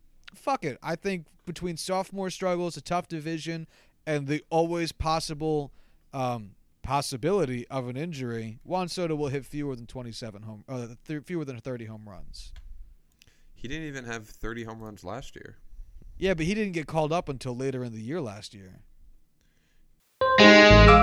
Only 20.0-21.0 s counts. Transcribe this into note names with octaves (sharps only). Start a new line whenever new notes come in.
C5
G#3 D#4 G4
A1
F5 D6 E6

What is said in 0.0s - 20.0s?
fuck it. I think between sophomore struggles, a tough division, and the always possible um, possibility of an injury, Juan Soto will hit fewer than 27 home, uh, th- fewer than 30 home runs. He didn't even have 30 home runs last year. Yeah, but he didn't get called up until later in the year last year.